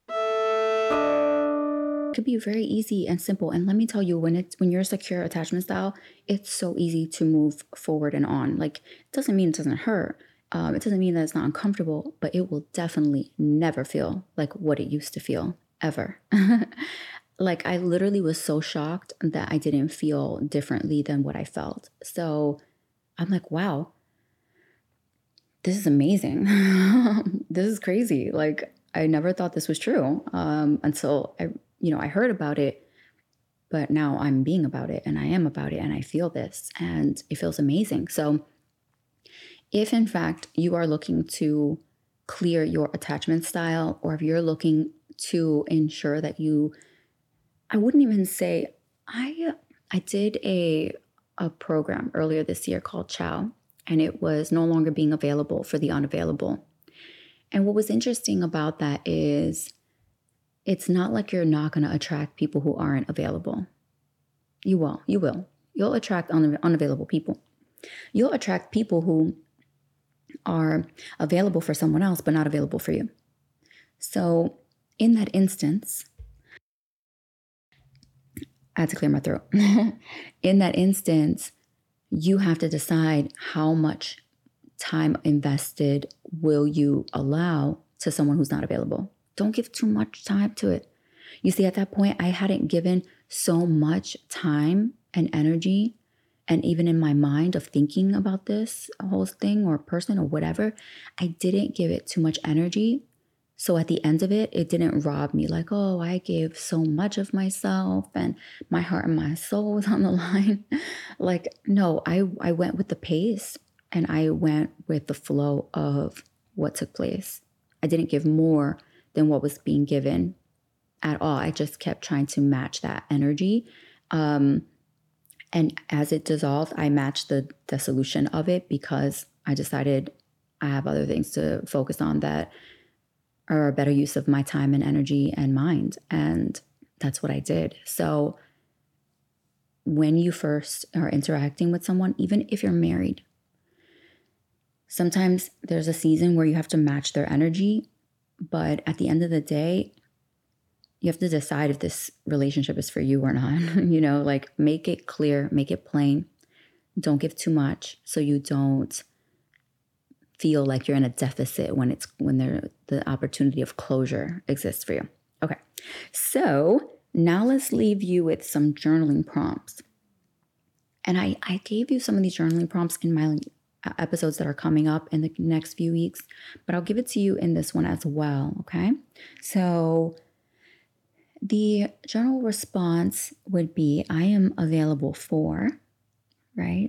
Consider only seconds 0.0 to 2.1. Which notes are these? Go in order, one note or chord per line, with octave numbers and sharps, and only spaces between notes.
A4 E5
D4 D#5 C#6